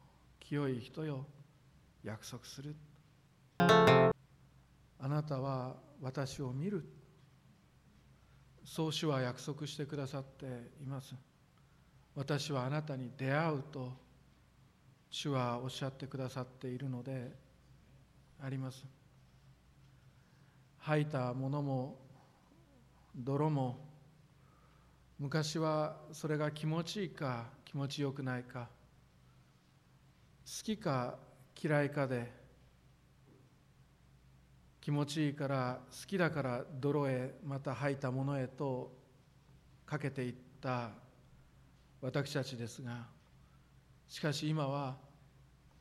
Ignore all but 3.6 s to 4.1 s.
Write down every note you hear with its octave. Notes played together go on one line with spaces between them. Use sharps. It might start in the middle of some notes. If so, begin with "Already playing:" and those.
Already playing: C#3 F3
A3
C3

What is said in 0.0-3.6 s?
清い人よ約束する。